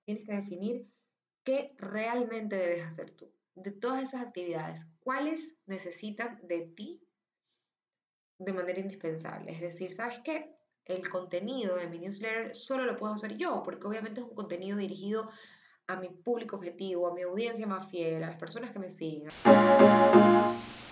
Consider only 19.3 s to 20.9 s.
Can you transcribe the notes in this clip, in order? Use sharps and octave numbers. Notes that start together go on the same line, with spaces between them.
A#2 G#3 C#4
A#2 G#3 C#4
A#2 G#3 F4